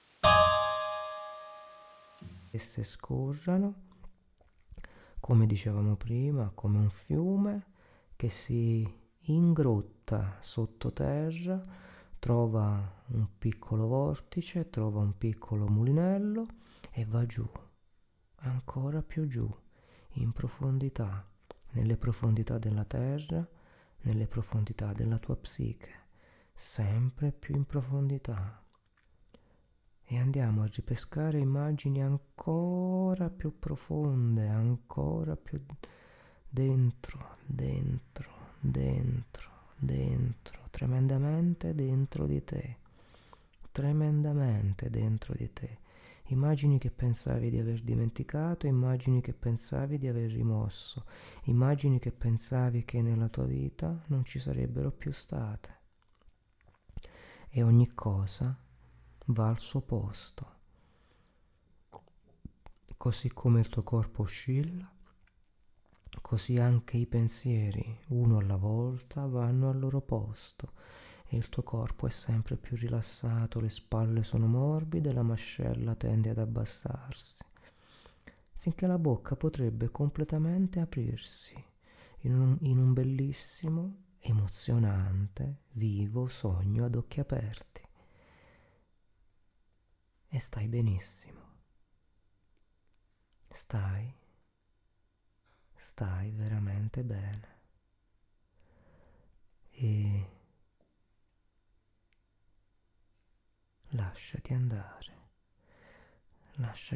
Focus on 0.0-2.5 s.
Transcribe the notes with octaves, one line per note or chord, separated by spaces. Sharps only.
D5 D#5 F#5 G#5 A#5 C6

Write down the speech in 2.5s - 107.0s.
esse scorrano, come dicevamo prima, come un fiume che si ingrotta sottoterra, trova un piccolo vortice, trova un piccolo mulinello e va giù, ancora più giù, in profondità, nelle profondità della terra, nelle profondità della tua psiche, sempre più in profondità. E andiamo a ripescare immagini ancora più profonde, ancora più dentro, dentro, dentro, dentro, tremendamente dentro di te, tremendamente dentro di te. Immagini che pensavi di aver dimenticato, immagini che pensavi di aver rimosso, immagini che pensavi che nella tua vita non ci sarebbero più state. E ogni cosa va al suo posto. Così come il tuo corpo oscilla, così anche i pensieri, uno alla volta, vanno al loro posto e il tuo corpo è sempre più rilassato, le spalle sono morbide, la mascella tende ad abbassarsi, finché la bocca potrebbe completamente aprirsi in un, in un bellissimo, emozionante, vivo sogno ad occhi aperti. E stai benissimo. Stai, stai veramente bene. E lasciati andare, lascia